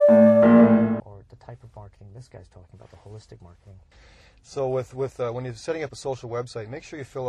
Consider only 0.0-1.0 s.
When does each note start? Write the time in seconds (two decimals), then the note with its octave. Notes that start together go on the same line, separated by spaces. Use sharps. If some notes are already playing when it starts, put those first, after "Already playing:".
Already playing: D5
0.08 A2
0.42 A#1 A#2
0.59 A2